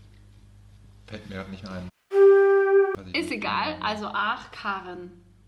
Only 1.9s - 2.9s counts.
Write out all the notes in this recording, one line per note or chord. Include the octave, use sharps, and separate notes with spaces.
G4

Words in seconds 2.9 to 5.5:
Was ich Ist egal, also Aachkarren.